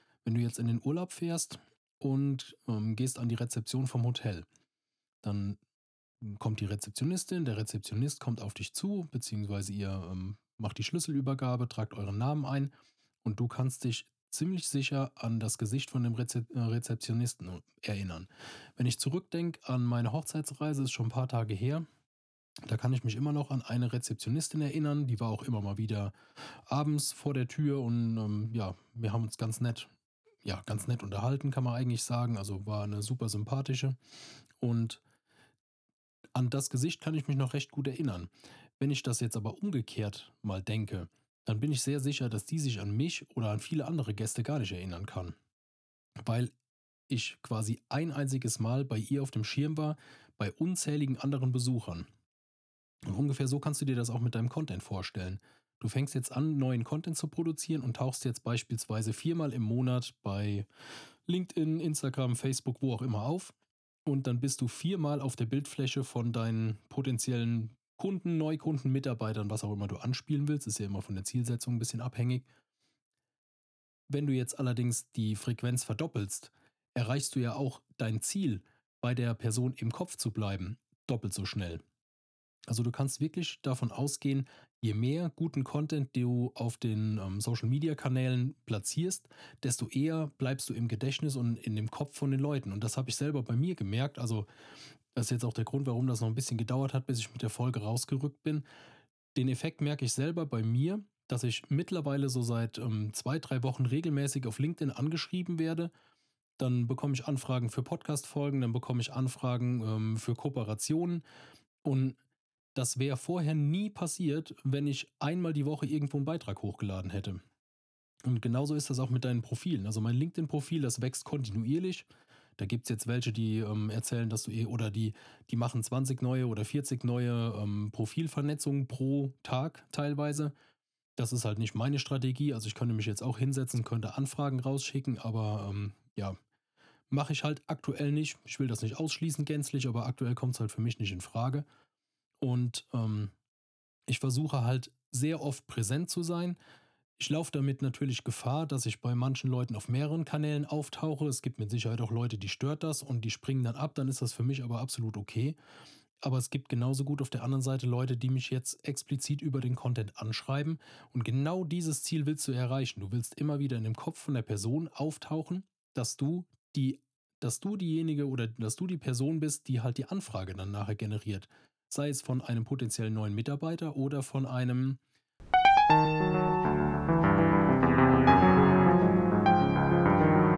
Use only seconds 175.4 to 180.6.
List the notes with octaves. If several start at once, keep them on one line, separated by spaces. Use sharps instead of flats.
F#5
G5
G#5
D#3 A5
D#3
F#3
F#3
F#3
D2
D2
D2
E3
G2
E3
G2
C3
E2
C3
E2
F#2 G#5
F#3
C#3
F#3
F3
G#2
F3
G#2
F3 G5
C#3
C#2
F3
G2
D#3
F#3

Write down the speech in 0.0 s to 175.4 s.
Wenn du jetzt in den Urlaub fährst und ähm, gehst an die Rezeption vom Hotel, dann kommt die Rezeptionistin, der Rezeptionist kommt auf dich zu, beziehungsweise ihr ähm, macht die Schlüsselübergabe, tragt euren Namen ein und du kannst dich ziemlich sicher an das Gesicht von dem Rezep äh, Rezeptionisten erinnern. Wenn ich zurückdenke an meine Hochzeitsreise, ist schon ein paar Tage her, da kann ich mich immer noch an eine Rezeptionistin erinnern, die war auch immer mal wieder abends vor der Tür und ähm, ja, wir haben uns ganz nett, ja, ganz nett unterhalten, kann man eigentlich sagen. Also war eine super sympathische und an das Gesicht kann ich mich noch recht gut erinnern. Wenn ich das jetzt aber umgekehrt mal denke, dann bin ich sehr sicher, dass die sich an mich oder an viele andere Gäste gar nicht erinnern kann. Weil ich quasi ein einziges Mal bei ihr auf dem Schirm war, bei unzähligen anderen Besuchern. Und ungefähr so kannst du dir das auch mit deinem Content vorstellen. Du fängst jetzt an, neuen Content zu produzieren und tauchst jetzt beispielsweise viermal im Monat bei LinkedIn, Instagram, Facebook, wo auch immer auf und dann bist du viermal auf der Bildfläche von deinen potenziellen Kunden, Neukunden, Mitarbeitern, was auch immer du anspielen willst. Ist ja immer von der Zielsetzung ein bisschen abhängig. Wenn du jetzt allerdings die Frequenz verdoppelst, erreichst du ja auch dein Ziel, bei der Person im Kopf zu bleiben, doppelt so schnell. Also du kannst wirklich davon ausgehen, je mehr guten Content du auf den ähm, Social-Media-Kanälen platzierst, desto eher bleibst du im Gedächtnis und in dem Kopf von den Leuten. Und das habe ich selber bei mir gemerkt. Also das ist jetzt auch der Grund, warum das noch ein bisschen gedauert hat, bis ich mit der Folge rausgerückt bin. Den Effekt merke ich selber bei mir, dass ich mittlerweile so seit ähm, zwei, drei Wochen regelmäßig auf LinkedIn angeschrieben werde. Dann bekomme ich Anfragen für Podcast-Folgen, dann bekomme ich Anfragen ähm, für Kooperationen. Und das wäre vorher nie passiert, wenn ich einmal die Woche irgendwo einen Beitrag hochgeladen hätte. Und genauso ist das auch mit deinen Profilen. Also mein LinkedIn-Profil, das wächst kontinuierlich. Da gibt es jetzt welche, die ähm, erzählen, dass du eh oder die, die machen 20 neue oder 40 neue ähm, Profilvernetzungen pro Tag teilweise. Das ist halt nicht meine Strategie. Also ich könnte mich jetzt auch hinsetzen, könnte Anfragen rausschicken, aber ähm, ja, mache ich halt aktuell nicht. Ich will das nicht ausschließen gänzlich, aber aktuell kommt es halt für mich nicht in Frage. Und ähm, ich versuche halt sehr oft präsent zu sein. Ich laufe damit natürlich Gefahr, dass ich bei manchen Leuten auf mehreren Kanälen auftauche. Es gibt mit Sicherheit auch Leute, die stört das und die springen dann ab. Dann ist das für mich aber absolut okay. Aber es gibt genauso gut auf der anderen Seite Leute, die mich jetzt explizit über den Content anschreiben. Und genau dieses Ziel willst du erreichen. Du willst immer wieder in dem Kopf von der Person auftauchen, dass du die, dass du diejenige oder dass du die Person bist, die halt die Anfrage dann nachher generiert sei es von einem potenziellen neuen Mitarbeiter oder von einem